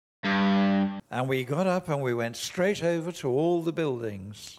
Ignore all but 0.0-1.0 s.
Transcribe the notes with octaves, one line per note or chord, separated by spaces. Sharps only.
G2